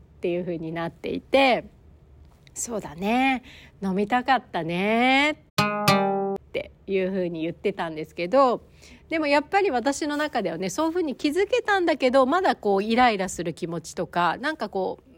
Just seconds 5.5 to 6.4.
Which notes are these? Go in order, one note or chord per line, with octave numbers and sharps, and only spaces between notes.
G#3
G3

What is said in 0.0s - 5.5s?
っていう風になっていて「そうだね飲みたかったね」っ